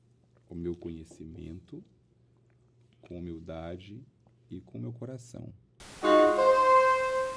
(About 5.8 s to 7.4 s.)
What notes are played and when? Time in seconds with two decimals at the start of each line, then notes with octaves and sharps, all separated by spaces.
6.03 G#3 D#4 F4 F#4
6.38 C5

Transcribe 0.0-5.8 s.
o meu conhecimento, com humildade e com meu coração.